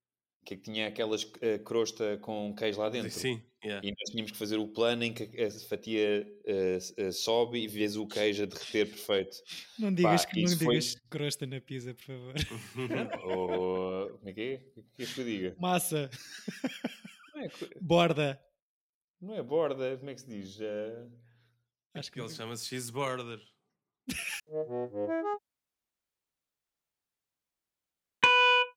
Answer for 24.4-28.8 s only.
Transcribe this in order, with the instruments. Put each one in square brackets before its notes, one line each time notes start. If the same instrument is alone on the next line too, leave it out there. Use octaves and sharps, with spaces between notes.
[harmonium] D#3
B2
G#2
E4
G#4
[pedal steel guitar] B4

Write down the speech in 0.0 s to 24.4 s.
Que é que tinha aquelas eh, crosta com queijo lá dentro. Sim, yeah. E nós tínhamos que fazer o plano em que a fatia eh, eh, sobe e vês o queijo a derreter perfeito. Não digas, Pá, que, não isso foi- digas crosta na pizza, por favor. Ou, como é que é? O que é que eu diga? Massa, Não é, borda. não é borda, como é que se diz? Eh, Acho que Ele chama-se Cheese Border.